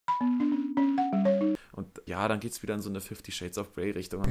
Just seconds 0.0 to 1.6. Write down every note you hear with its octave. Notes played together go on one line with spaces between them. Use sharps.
B5
B3
D4
C#4
C#4
F#5
G3
C#5
D#4